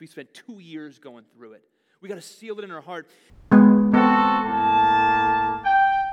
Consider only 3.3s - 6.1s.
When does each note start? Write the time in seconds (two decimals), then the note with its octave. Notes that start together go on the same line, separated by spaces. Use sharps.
3.52 G#3 B3
3.94 B3 C4 F#4 A4
4.46 A2 A#3 A5
5.65 G5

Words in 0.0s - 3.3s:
We spent two years going through it. We got to seal it in our heart.